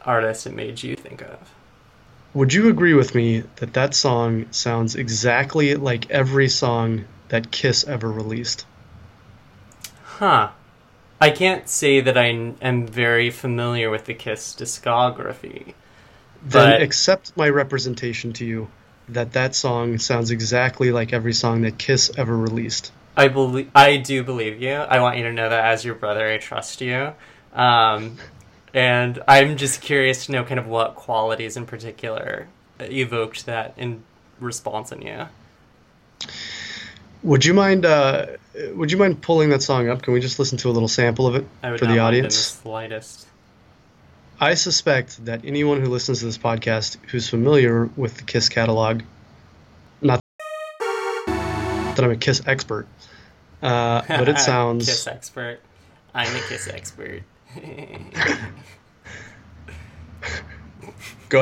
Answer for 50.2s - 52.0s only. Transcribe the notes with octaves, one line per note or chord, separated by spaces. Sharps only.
D#5
G4 A4 A#4 C#6 F6
D#2 G#2 E4 F#4 A5 C#7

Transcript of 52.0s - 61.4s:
that I'm a Kiss expert, Uh, but it sounds Kiss expert. I'm a Kiss expert. Go